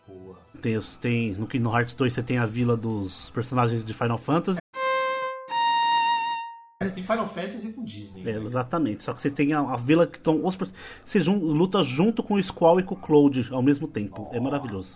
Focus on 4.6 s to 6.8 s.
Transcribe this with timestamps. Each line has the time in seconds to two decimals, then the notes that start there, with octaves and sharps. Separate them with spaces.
4.76 C5
5.52 A#5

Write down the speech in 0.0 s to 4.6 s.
Boa. Tem, tem, no Kingdom Hearts 2 você tem a vila dos personagens de Final Fantasy.